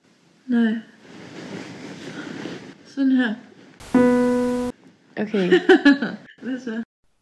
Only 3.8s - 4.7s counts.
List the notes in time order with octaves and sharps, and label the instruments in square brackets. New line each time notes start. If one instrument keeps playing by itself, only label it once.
[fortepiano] B3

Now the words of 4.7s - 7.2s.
Okay. Hvad så?